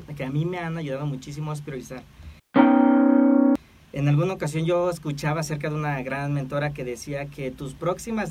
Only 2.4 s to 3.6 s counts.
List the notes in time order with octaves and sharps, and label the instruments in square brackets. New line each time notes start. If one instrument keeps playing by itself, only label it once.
[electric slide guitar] B3 C#4 D#4 G5 A#5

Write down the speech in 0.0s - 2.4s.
que a mí me han ayudado muchísimo es priorizar.